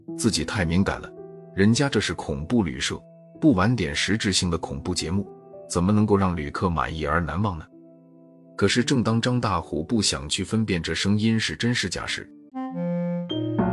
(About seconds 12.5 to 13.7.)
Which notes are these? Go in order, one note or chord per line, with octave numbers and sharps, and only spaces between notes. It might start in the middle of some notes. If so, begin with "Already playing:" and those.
C4
F3
A#2 D#4 G7
B1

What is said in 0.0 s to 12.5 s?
自己太敏感了。人家这是恐怖旅社，不玩点实质性的恐怖节目，怎么能够让旅客满意而难忘呢？可是，正当张大虎不想去分辨这声音是真是假时，